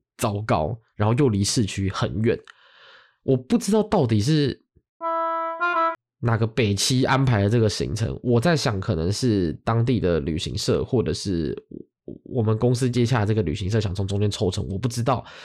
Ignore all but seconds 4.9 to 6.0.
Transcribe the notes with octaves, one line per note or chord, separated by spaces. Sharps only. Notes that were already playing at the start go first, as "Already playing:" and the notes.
E4
F4
E4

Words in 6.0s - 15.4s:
哪个北七安排的这个行程。我在想，可能是当地的旅行社，或者是我们公司接下来这个旅行社想从中间抽成，我不知道。